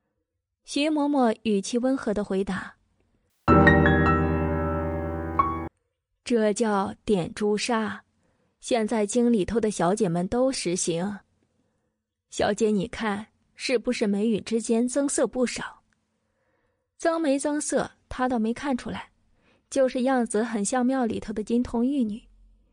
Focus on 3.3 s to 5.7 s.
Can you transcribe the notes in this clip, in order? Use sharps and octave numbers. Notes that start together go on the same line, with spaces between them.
E2 D#3 G3 E6
A#6
G#6
E6
C#6